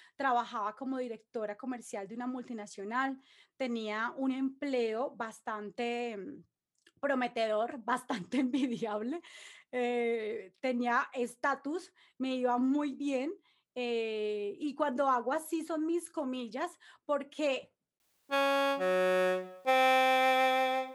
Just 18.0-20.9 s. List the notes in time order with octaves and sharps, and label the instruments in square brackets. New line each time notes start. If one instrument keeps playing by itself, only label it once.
[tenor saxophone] C#4
F#3
C4